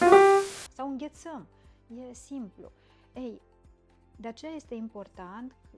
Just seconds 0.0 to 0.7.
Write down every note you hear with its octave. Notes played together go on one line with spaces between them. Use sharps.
F4
F#4
G4